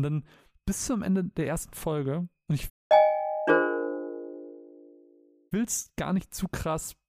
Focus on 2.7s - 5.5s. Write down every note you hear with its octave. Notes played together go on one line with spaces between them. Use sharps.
D#5 G5 G#5
D4 F4 G#4 A#4 C5